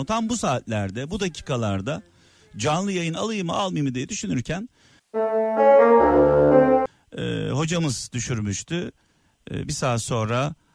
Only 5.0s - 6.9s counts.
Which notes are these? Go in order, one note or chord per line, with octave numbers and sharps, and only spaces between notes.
A3
C#4
A#3
D2
C4